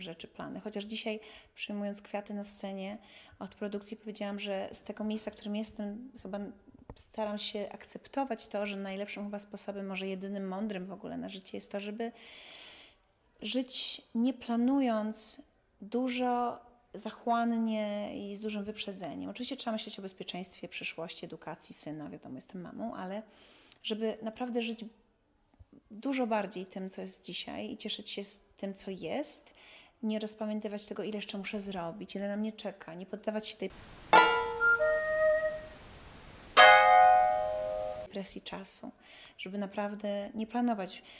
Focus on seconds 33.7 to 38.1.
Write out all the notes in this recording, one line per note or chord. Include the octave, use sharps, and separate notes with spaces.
A4 A#4 B5
F6
D#5
C5 D#5 F#5 G#5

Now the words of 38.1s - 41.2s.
presji czasu, żeby naprawdę nie planować.